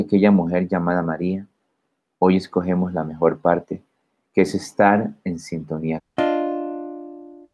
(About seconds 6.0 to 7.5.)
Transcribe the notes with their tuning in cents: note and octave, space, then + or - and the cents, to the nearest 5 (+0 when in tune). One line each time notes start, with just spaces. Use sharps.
D4 +0 F4 +0 D#5 +0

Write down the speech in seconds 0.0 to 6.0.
aquella mujer llamada María, hoy escogemos la mejor parte, que es estar en sintonía